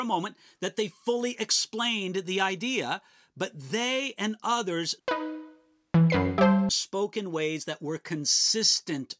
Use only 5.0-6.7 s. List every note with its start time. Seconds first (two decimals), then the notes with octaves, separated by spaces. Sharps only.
5.08 D#4 B4
5.94 E3
6.10 F#2 B4 C7
6.38 G3 G4 C5 A5